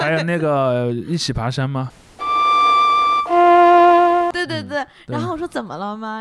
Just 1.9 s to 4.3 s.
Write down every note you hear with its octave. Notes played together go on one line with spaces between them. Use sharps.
D6
F4